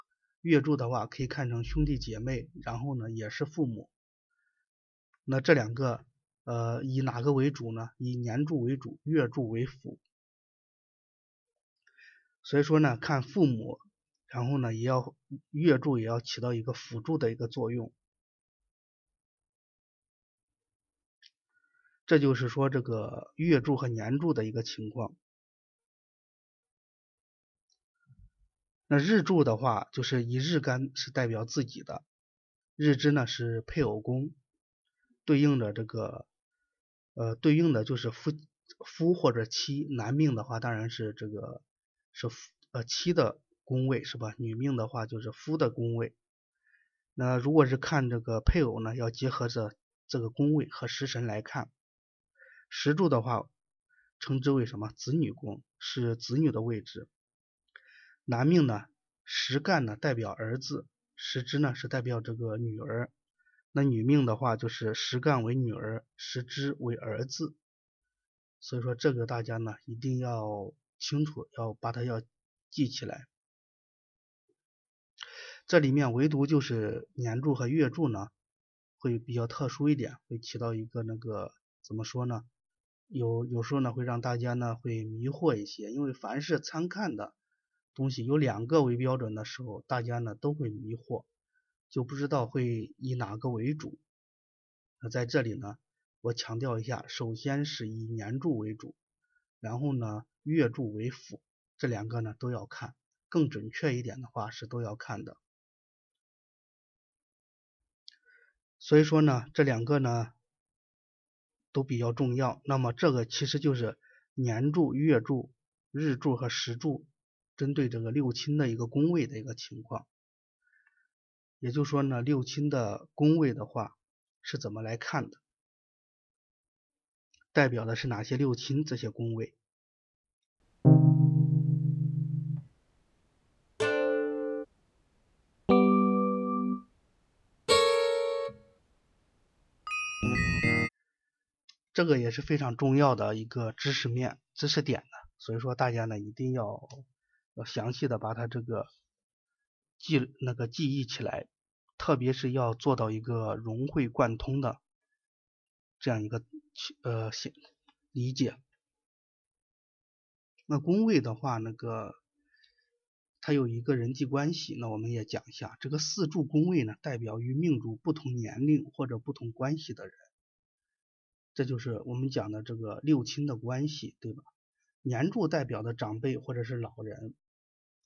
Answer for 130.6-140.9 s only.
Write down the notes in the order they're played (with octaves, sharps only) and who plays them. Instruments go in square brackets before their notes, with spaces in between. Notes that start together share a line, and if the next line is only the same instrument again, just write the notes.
[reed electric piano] C3 D#3
[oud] C4 D4 A4
[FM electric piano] G3 B3 D6
[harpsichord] A4 A#4 C#5
[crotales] D#6 D#7
[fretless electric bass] G#2 B2 [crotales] E7
[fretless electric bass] A#1 E2 [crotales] A#6 B6
[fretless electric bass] G2 A#2 D#3 [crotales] C7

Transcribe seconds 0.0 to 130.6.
月柱的话可以看成兄弟姐妹，然后呢也是父母。那这两个呃以哪个为主呢？以年柱为主，月柱为辅。所以说呢，看父母。然后呢，也要月柱也要起到一个辅助的一个作用。这就是说这个月柱和年柱的一个情况。那日柱的话，就是以日干是代表自己的，日支呢是配偶宫，对应的这个呃对应的就是夫夫或者妻，男命的话当然是这个是夫呃妻的。宫位是吧？女命的话就是夫的宫位。那如果是看这个配偶呢，要结合着这个宫位和食神来看。石柱的话，称之为什么？子女宫是子女的位置。男命呢，实干呢代表儿子，时支呢是代表这个女儿。那女命的话就是实干为女儿，时支为儿子。所以说这个大家呢一定要清楚，要把它要记起来。这里面唯独就是年柱和月柱呢，会比较特殊一点，会起到一个那个怎么说呢？有有时候呢会让大家呢会迷惑一些，因为凡是参看的东西有两个为标准的时候，大家呢都会迷惑，就不知道会以哪个为主。那在这里呢，我强调一下，首先是以年柱为主，然后呢月柱为辅，这两个呢都要看，更准确一点的话是都要看的。所以说呢，这两个呢都比较重要。那么这个其实就是年柱、月柱、日柱和时柱针对这个六亲的一个宫位的一个情况。也就是说呢，六亲的宫位的话是怎么来看的？代表的是哪些六亲这些宫位？